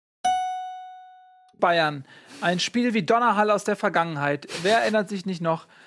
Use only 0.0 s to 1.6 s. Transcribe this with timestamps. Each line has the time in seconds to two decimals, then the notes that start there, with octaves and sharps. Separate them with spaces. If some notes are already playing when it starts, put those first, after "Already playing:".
0.25 F#5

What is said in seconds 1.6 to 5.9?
Bayern. Ein Spiel wie Donnerhall aus der Vergangenheit. Wer erinnert sich nicht noch